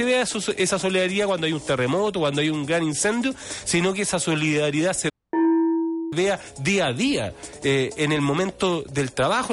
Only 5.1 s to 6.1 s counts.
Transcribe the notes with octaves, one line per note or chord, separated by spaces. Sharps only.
E4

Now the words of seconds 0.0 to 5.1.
vea esa solidaridad cuando hay un terremoto, cuando hay un gran incendio, sino que esa solidaridad se